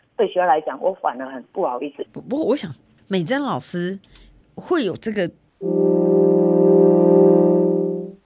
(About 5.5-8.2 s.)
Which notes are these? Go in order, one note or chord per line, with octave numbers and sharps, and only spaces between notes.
F3 G3 D#4 G4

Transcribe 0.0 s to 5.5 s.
对学校来讲，我反而很不好意思。不不过，我想美珍老师会有这个